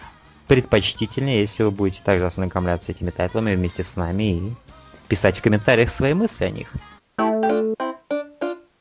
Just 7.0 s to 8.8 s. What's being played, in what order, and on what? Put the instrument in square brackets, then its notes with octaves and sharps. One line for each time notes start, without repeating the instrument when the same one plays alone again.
[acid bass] A3 [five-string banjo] E4 G4
[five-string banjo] G4
D4 F4
C4 E4
D4
D4 F4